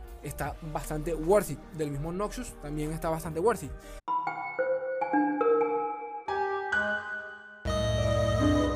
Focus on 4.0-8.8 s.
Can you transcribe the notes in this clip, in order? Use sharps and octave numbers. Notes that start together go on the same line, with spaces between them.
B5
G5
C5
G#5
D4
A#4
G#5
G4 G#5
G#3 F#6
C2 F#2 A2 D#5 E5 D#6
D5
C4 D4 G#4
B4